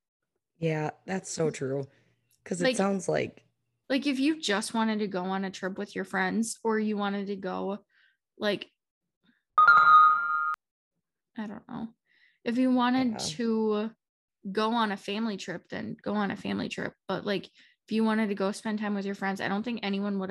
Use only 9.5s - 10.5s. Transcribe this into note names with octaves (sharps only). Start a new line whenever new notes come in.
D#6
F6
D#6